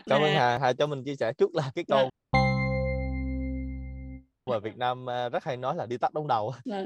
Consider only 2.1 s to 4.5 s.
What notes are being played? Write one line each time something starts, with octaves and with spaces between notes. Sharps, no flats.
C2 C4 C7